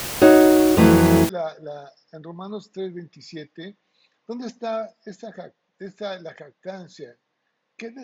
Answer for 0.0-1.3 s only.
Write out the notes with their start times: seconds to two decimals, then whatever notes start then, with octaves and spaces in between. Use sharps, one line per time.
0.21 D#4 F#4 C#5
0.77 F2 E3 F#3 A3